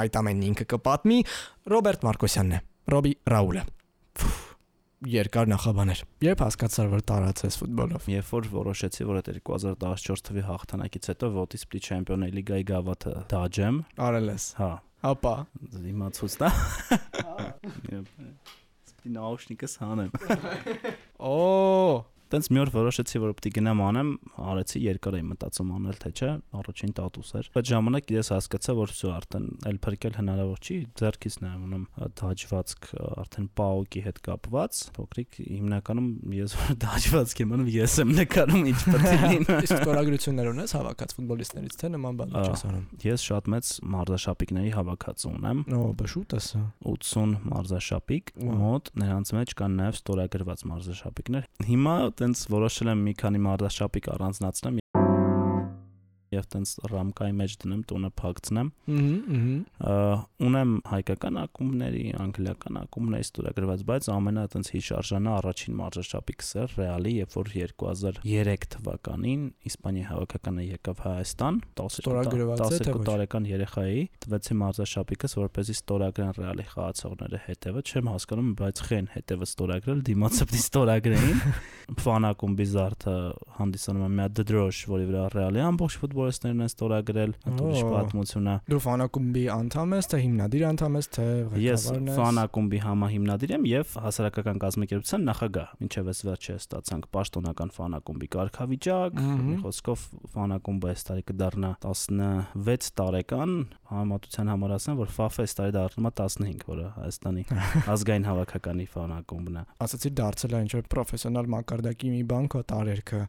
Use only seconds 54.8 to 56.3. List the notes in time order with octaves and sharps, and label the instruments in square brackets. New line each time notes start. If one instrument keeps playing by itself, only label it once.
[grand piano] G2 F#3 C4 E4